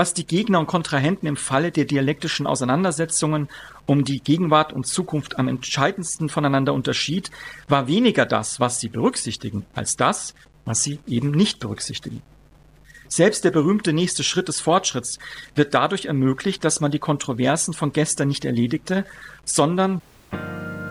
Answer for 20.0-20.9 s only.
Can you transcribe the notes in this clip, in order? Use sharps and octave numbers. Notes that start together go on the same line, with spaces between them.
G2 D3 F3 A#3 D#4 F6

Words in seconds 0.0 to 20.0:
was die Gegner und Kontrahenten im Falle der dialektischen Auseinandersetzungen um die Gegenwart und Zukunft am entscheidendsten voneinander unterschied, war weniger das, was sie berücksichtigen, als das, was sie eben nicht berücksichtigen. Selbst der berühmte nächste Schritt des Fortschritts wird dadurch ermöglicht, dass man die Kontroversen von gestern nicht erledigte, sondern,